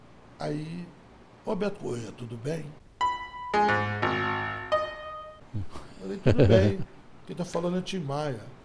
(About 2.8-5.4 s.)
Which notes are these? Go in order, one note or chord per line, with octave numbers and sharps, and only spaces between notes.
B5
G#3
G#2
G#1
D#5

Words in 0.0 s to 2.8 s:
Aí, ô Beto Corrêa, tudo bem?